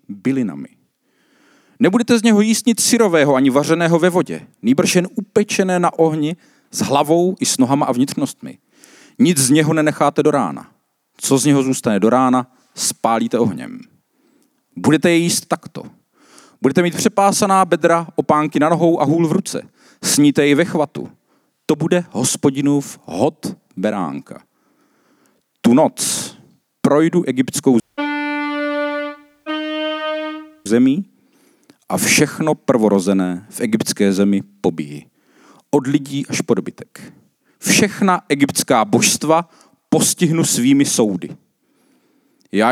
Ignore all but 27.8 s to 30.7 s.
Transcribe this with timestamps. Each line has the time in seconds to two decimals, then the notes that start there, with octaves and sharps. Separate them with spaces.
27.98 D4
29.47 D#4